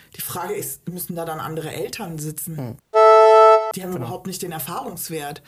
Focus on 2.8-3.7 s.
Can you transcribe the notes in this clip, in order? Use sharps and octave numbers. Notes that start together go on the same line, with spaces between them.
A4 E5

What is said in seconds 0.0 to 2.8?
Die Frage ist, müssen da dann andere Eltern sitzen?